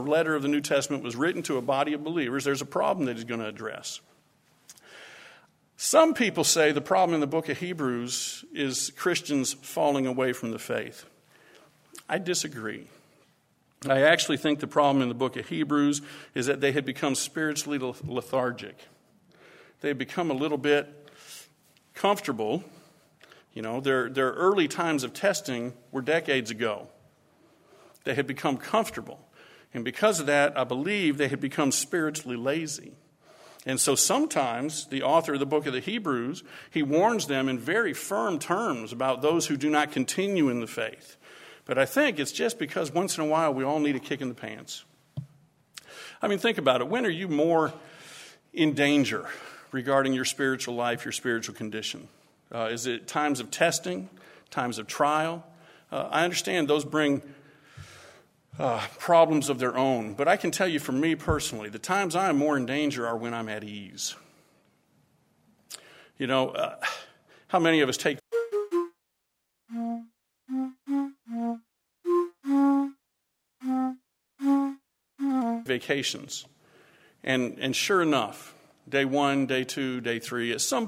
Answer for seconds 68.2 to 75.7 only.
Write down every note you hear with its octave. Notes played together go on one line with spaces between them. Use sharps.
A#4
G#4
F4
A#3
C4
C#4
A#3
F4
C#4
C4
C#4
C#4
C4
A#3